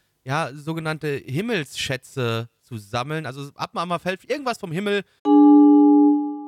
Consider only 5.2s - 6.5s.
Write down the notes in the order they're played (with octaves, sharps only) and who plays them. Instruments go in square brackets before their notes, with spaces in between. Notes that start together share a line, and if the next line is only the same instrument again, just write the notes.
[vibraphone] D4 G#4 G#5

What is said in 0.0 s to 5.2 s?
ja, sogenannte Himmelsschätze zu sammeln. Also ab und an mal fällt irgendwas vom Himmel